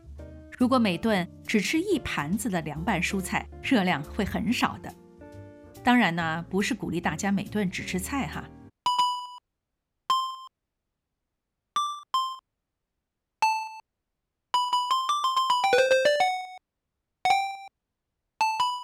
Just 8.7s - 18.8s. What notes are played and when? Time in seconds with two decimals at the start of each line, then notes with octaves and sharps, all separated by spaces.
8.86 B5
8.99 B5
10.10 C6
11.76 D6
12.13 C6
13.42 A5
14.54 B5
14.72 B5
14.91 C6
15.09 D6
15.23 C6
15.37 C6
15.50 B5
15.64 G5
15.73 B4
15.78 C5
15.92 C5
16.05 D5
16.20 F#5
17.25 F#5
17.30 G5
18.41 A5
18.60 B5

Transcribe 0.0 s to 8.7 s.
如果每顿只吃一盘子的凉拌蔬菜，热量会很少的。当然呢，不是鼓励大家每顿只吃菜哈，